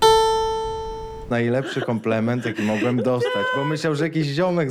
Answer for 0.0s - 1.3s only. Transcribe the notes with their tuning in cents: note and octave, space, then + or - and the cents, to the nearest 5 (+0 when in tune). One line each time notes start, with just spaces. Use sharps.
A4 +15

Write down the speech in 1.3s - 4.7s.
najlepszy komplement, jaki mogłem dostać, bo myślał, że jakiś ziomek